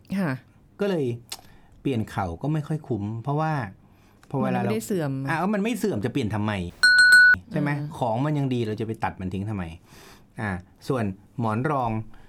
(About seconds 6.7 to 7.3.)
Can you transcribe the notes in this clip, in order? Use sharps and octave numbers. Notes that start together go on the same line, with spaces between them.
F#6
F#6
F#6